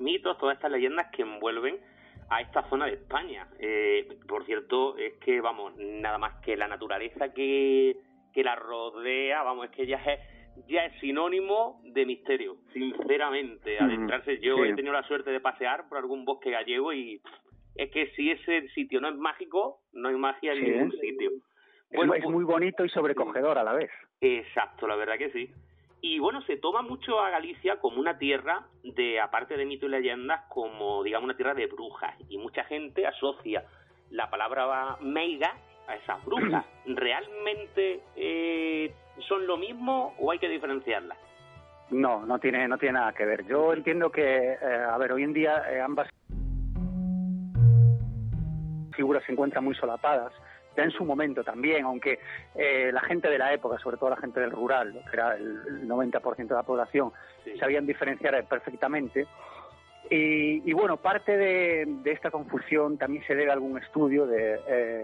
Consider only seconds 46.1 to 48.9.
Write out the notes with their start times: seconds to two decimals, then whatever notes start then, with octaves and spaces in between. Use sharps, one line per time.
46.29 F1 G#3
46.75 F#3
47.55 A#2
48.00 A2
48.32 D#3